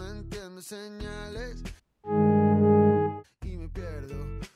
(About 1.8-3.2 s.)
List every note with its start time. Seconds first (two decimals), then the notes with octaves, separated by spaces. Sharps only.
2.06 G2 D#3 G#3 G#4
2.59 G#4